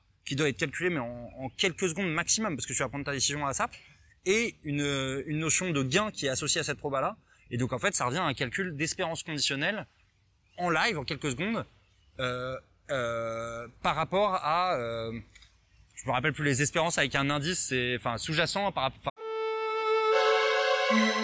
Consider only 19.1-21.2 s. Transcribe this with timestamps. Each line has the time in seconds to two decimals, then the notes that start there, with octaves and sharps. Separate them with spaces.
19.23 A4
20.10 C5 C#5 F#5
20.87 A3 C6 B6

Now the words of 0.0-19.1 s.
qui doit être calculée mais en, quelques secondes maximum parce que tu vas prendre ta décision à la SAP et une, une notion de gain qui est associée à cette proba là. Et donc en fait, ça revient à un calcul d'espérance conditionnelle en live en quelques secondes euh, euh, par rapport à euh, je me rappelle plus les espérances avec un indice, c'est enfin sous-jacent par,